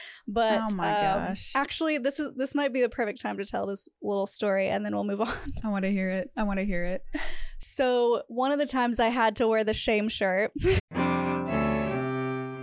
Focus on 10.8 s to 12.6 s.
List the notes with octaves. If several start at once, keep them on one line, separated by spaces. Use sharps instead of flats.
F2 C3 G3 D4
D2 C#4 A4 C#5 E5
C3 G4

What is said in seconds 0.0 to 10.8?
But Oh my um, gosh. actually, this is this might be the perfect time to tell this little story and then we'll move on. I want to hear it. I want to hear it. So one of the times I had to wear the shame shirt